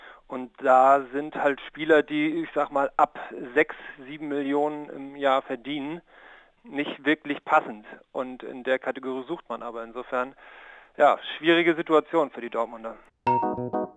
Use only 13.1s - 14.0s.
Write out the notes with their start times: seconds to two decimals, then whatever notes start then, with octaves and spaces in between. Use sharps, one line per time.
13.27 B2 A#5
13.42 G#3 B3 D#4 F#4
13.57 B2
13.73 G#3 B3 D#4 F#4